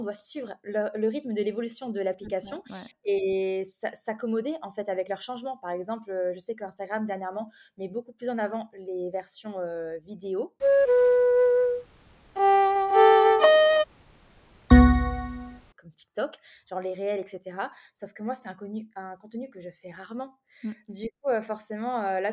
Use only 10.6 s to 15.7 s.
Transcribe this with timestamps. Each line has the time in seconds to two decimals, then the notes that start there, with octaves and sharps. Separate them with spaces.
10.62 C#5
10.87 B4
12.38 G4
12.90 G4 A4
13.41 D#5
14.70 G#1 C#2 B3 F#5 C#6 A#6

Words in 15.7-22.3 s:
comme TikTok, genre les réels, etc. Sauf que moi, c'est un, un, contenu que je fais rarement. Mm. Du coup, forcément, là,